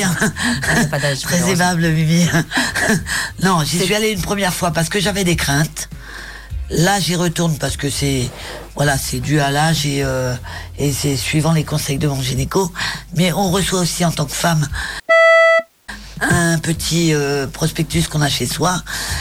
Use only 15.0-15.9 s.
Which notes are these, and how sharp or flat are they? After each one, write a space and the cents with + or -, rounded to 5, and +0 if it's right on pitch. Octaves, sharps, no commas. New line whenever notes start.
E5 +0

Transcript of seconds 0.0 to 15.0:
hein. pas. Très aimable, Mimi. non, j'y suis allée une première fois parce que j'avais des craintes. Là, j'y retourne parce que c'est voilà, c'est dû à l'âge et, euh, et c'est suivant les conseils de mon gynéco. Mais on reçoit aussi en tant que femme